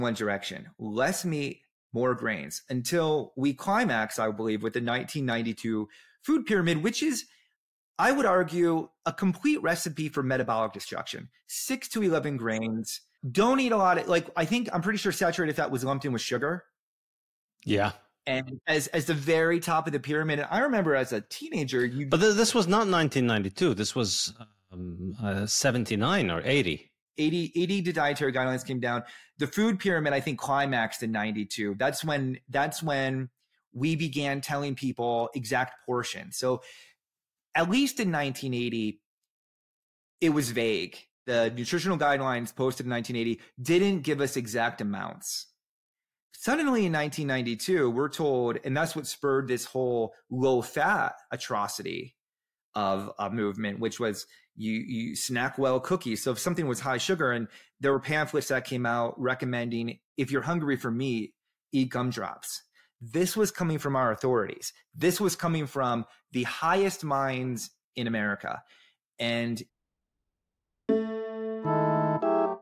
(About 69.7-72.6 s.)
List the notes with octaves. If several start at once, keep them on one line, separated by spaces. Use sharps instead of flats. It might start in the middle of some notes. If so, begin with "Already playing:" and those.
A3
D#3 G#3 E4 A4
F#3 A3 E4 G4 G#4 E5